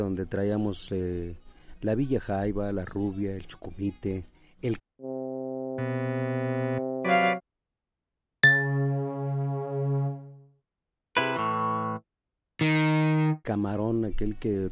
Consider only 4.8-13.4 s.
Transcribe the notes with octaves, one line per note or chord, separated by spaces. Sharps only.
C3
B2
F#3 B4 D5 F5
C#3 A6
C3 E4 G#4 B4
A2 E3 C#6
D#3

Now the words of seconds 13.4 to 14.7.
camarón, aquel que